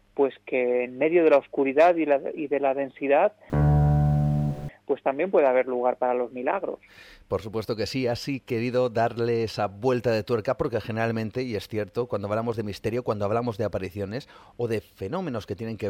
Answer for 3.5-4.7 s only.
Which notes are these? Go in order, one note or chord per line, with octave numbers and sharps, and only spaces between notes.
D2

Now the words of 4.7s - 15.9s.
pues también puede haber lugar para los milagros. Por supuesto que sí, así querido darle esa vuelta de tuerca porque generalmente, y es cierto, cuando hablamos de misterio, cuando hablamos de apariciones o de fenómenos que tienen que